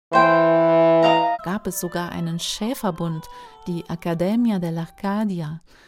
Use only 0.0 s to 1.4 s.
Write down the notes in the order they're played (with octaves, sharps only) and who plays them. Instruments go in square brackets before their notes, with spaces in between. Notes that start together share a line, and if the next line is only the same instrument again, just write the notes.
[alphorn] E3 [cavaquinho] C5 G5
[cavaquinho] D#5 F5 A#5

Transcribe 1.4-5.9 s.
gab es sogar einen Schäferbund, die Accademia dell'Arcadia.